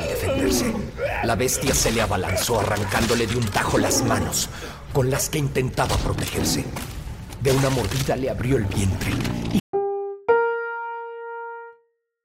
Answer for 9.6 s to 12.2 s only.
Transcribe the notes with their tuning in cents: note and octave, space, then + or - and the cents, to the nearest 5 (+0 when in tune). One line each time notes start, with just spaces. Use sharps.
G4 +30
A#4 -5